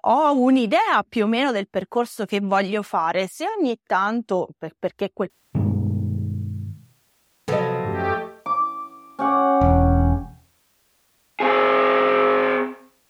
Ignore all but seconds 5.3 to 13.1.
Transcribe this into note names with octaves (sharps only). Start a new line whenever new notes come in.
G2 B2 D#3 G#3
C3 F3 F#3 B3 A4 D#5
F#2 A3 G4
D6
C#4 G4 F#5
E1
C4 G#4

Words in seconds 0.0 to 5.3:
ho un'idea più o meno del percorso che voglio fare, se ogni tanto, per, perché quel